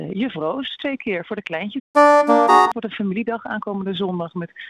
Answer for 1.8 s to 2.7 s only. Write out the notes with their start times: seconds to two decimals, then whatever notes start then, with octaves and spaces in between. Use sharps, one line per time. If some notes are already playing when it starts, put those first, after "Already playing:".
1.96 D4 D5
2.28 A#3 D4
2.48 F#4 G#4 A#5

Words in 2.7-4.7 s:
Wordt een familiedag aankomende zondag met